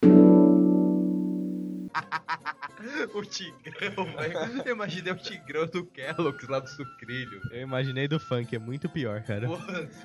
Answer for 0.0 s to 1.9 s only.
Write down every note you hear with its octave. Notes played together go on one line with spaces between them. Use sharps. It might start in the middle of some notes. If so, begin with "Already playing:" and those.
F#3 B3 D4 E4 A4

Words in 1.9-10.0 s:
o tigrão, velho. Eu imaginei o tigrão do Kellogg's lá do sucrilho. Eu imaginei do funk, é muito pior, cara. Porra.